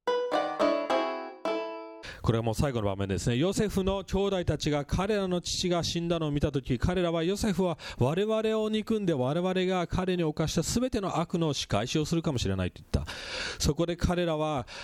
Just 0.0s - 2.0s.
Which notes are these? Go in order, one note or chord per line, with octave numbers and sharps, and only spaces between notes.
B4
D#3 D5 F#5
D4 E4 A4 C#5 D#5
C4 E4 F#4 G#4
E4 A4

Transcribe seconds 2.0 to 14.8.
これはもう最後の場面ですね。ヨセフの兄弟たちが彼らの父が死んだのを見たとき、彼らはヨセフは我々を憎んで我々が彼に犯した全ての悪の仕返しをするかもしれないと言った。そこで彼らは、